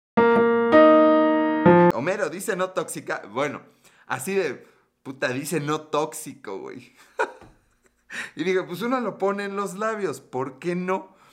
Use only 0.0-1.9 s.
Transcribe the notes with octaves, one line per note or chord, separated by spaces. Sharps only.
A#3
A#3
D#4
F3